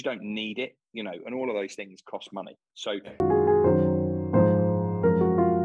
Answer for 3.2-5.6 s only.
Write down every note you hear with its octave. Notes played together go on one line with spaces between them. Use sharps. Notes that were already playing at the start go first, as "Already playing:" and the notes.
Already playing: F#2 D#3 G#3 F4 F#4
G#4
G#4
F#2 D#3 F#3 C5
G#2 F3 G#3 C5
F#2 F3 G#3 A#4
F#4
F4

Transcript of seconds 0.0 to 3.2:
you don't need it you know and all of those things cost money. So